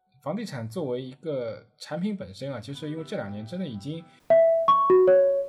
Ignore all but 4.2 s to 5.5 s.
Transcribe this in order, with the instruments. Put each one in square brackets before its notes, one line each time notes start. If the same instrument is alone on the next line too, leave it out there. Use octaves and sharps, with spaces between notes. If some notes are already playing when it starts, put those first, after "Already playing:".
[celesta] E5
C#6
F#4
C#5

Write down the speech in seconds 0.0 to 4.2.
房地产作为一个产品本身啊，其实因为这两年真的已经